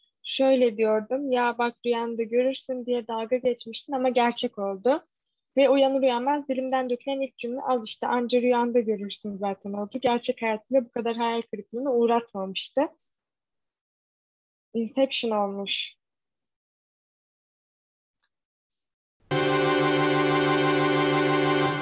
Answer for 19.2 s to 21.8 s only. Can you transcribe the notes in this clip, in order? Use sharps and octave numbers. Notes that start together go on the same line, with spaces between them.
D3 F#4 G4 C5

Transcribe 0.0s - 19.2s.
Şöyle diyordum ya bak rüyanda görürsün diye dalga geçmiştin ama gerçek oldu. Ve uyanır uyanmaz dilimden dökülen ilk cümle al işte anca rüyanda görürsün zaten oldu. Gerçek hayatımda bu kadar hayal kırıklığına uğratmamıştı. Inception olmuş.